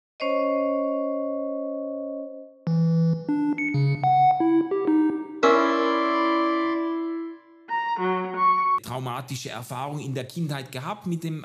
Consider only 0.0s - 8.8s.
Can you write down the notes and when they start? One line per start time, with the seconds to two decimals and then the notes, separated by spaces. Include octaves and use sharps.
0.20 C#4 C5 C#5 D#5
2.67 E3
3.29 D4
3.58 C#7
3.74 C#3
4.04 F#5
4.40 E4
4.71 G4
4.87 D#4
5.43 C#4 E4 A#4 D5 E5 C6
7.69 A#5
8.00 F#3
8.37 C#6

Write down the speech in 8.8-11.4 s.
traumatische Erfahrung in der Kindheit gehabt mit dem